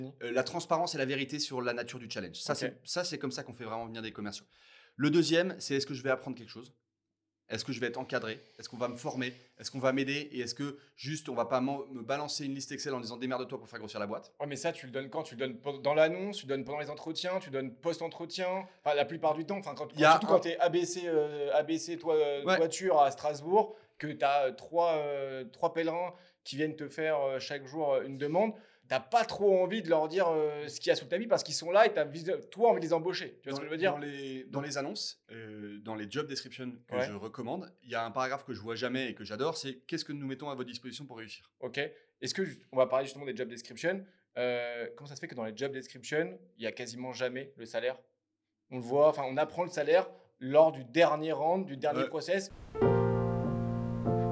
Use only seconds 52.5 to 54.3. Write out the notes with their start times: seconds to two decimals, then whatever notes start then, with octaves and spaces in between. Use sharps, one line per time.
52.75 A4
52.81 A#2 F3 G4 A#4
53.44 A#2 F3
54.05 A#2 F3 F4 A4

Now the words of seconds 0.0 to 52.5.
la transparence et la vérité sur la nature du challenge. Ça, Ok. c'est- ça, c'est comme ça qu'on fait vraiment venir des commerciaux. Le deuxième, c'est est-ce que je vais apprendre quelque chose? Est-ce que je vais être encadré? Est-ce qu'on va me former? Est-ce qu'on va m'aider? Et est-ce que juste on va pas me balancer une liste Excel en disant démerde-toi pour faire grossir la boîte? Ouais, mais ça, tu le donnes quand? Tu le donnes dans l'annonce, tu le donnes pendant les entretiens, tu le donnes post-entretien? Enfin, la plupart du temps, enfin, quand, surtout un- quand tu es ABC, euh, ABC toi, euh, Ouais. toiture à Strasbourg, que tu as trois, euh, trois pèlerins qui viennent te faire euh, chaque jour une demande, t'as pas trop envie de leur dire euh, ce qu'il y a sous ta vie parce qu'ils sont là et tu as toi envie de les embaucher. Tu vois ce que je veux dire? dans les, dans les annonces, euh, dans les job descriptions que Ouais. je recommande, il y a un paragraphe que je vois jamais et que j'adore, c'est qu'est-ce que nous mettons à votre disposition pour réussir? Ok. Est-ce que on va parler justement des job descriptions Euh, Comment ça se fait que dans les job descriptions, il y a quasiment jamais le salaire? On le voit, enfin, on apprend le salaire lors du dernier round, du dernier process,